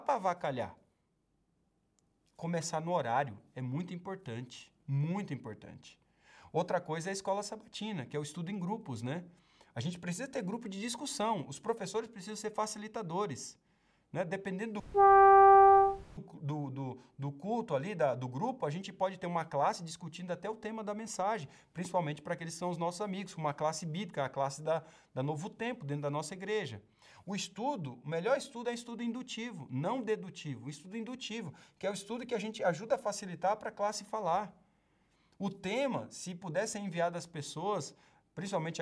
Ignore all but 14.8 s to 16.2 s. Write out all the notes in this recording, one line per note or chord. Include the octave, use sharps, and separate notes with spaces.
G4